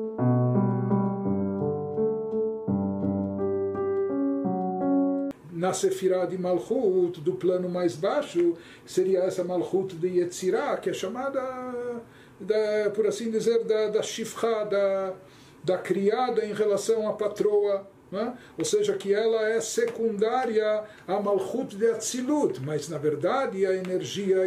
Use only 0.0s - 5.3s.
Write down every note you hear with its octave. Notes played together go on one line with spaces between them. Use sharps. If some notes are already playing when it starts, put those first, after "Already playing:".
Already playing: A3
B2
G3
G3
G2
D3
A3
A3
G2
G2
G4
G4
C#4
F#3
C#4